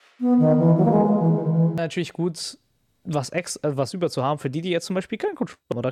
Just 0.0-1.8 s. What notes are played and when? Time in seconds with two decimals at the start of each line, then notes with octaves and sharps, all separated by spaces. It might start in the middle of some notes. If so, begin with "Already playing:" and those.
0.21 B3
0.39 D#3
0.58 E3
0.77 F#3
0.85 A#3
0.91 G#3
1.05 G#3
1.19 E3
1.33 D#3
1.44 D#3
1.52 E3